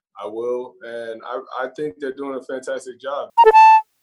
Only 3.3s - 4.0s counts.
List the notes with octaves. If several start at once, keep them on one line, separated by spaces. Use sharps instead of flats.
A#5
A4
A5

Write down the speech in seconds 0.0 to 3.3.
I will. And I, I think they're doing a fantastic job.